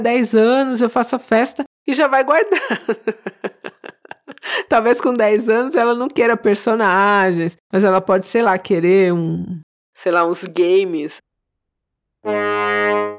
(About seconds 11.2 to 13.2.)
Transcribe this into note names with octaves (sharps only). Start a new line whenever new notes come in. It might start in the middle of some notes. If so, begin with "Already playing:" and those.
G#2 G#3